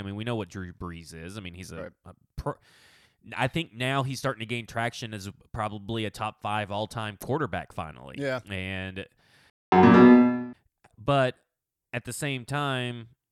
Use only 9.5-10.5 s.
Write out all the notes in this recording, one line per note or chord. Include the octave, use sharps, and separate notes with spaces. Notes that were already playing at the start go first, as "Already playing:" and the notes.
F#2
A#2
B2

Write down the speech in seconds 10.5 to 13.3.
but at the same time,